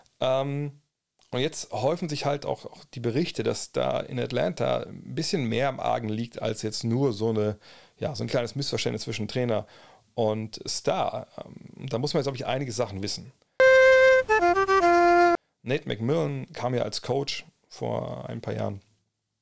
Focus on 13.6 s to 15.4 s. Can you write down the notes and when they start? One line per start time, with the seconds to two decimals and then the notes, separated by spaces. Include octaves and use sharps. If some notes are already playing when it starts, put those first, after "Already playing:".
Already playing: C5
14.29 A4
14.41 F4
14.55 G4
14.67 G4
14.81 F4